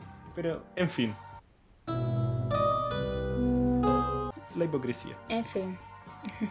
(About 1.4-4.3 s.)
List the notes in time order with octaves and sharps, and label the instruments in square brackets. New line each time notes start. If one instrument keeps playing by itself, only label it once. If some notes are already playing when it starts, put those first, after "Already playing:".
[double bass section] G#1 B2 [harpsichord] E4
[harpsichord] D5 D#5
[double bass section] C2 [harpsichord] B4
[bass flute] B3
[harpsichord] G#4 C5